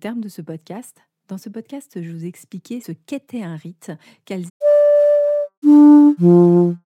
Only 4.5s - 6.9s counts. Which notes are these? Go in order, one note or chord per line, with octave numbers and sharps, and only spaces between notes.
D5
D4
F3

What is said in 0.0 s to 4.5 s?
terme de ce podcast. Dans ce podcast, je vous expliquais ce qu'était un rite, quelles